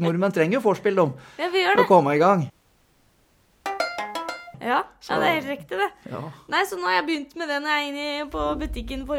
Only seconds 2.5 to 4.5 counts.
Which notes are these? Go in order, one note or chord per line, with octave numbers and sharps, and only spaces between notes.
G4
F5
G#3
E4
F5